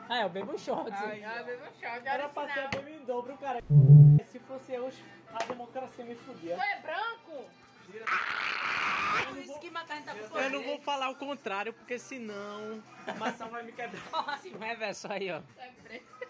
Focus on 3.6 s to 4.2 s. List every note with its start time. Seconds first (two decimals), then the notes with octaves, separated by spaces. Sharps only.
3.69 D3
3.78 C3
3.88 D3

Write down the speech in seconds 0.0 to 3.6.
Ah, eu bebo um shot. Aí. Ah, bebo um shot, Era pra ser bebe em dobro, cara.